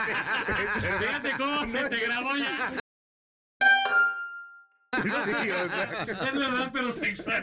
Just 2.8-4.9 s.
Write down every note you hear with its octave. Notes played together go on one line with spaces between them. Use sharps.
G5
F6